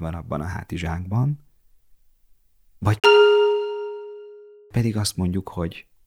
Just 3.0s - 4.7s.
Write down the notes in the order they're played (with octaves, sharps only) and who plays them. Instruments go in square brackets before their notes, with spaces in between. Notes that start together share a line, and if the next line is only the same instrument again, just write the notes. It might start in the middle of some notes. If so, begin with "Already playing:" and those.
[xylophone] G#4 A#5 F6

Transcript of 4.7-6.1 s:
pedig azt mondjuk, hogy